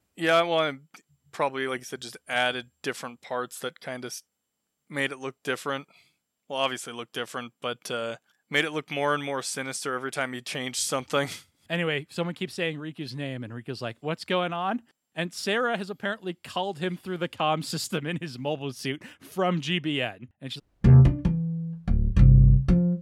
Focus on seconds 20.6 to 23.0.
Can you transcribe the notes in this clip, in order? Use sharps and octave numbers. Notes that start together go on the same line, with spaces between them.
D#2 C3
D4
E3
D1
G1 C3
F3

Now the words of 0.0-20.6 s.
Yeah, well, I probably, like I said, just added different parts that kind of made it look different. Well, obviously look different, but uh, made it look more and more sinister every time he changed something. Anyway, someone keeps saying Riku's name, and Riku's like, What's going on? And Sarah has apparently called him through the comm system in his mobile suit from GBN. And she's